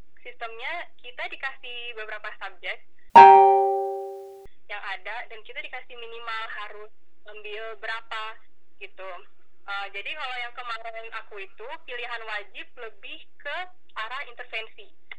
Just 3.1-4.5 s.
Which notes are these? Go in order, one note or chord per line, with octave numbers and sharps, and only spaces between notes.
G4 C#5 G5 A#5